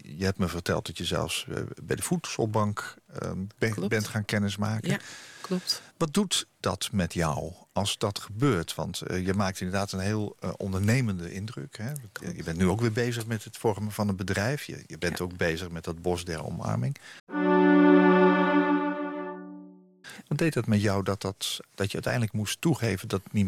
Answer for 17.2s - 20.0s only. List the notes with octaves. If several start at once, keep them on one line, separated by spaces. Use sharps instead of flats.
F#3 D4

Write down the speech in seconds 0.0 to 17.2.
je, hebt me verteld dat je zelfs eh, bij de voedselbank eh, Klopt. bent gaan kennismaken. ja, klopt. Wat doet dat met jou als dat gebeurt? Want je maakt inderdaad een heel ondernemende indruk. Hè? Je bent nu ook weer bezig met het vormen van een bedrijf. Je, je bent Ja. ook bezig met dat bos der omarming.